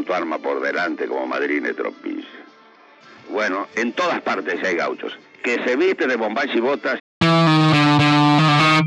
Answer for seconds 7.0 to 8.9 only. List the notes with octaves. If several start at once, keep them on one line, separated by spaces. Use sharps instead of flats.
E3
D#3
D3
D3
D#3
D3
D#3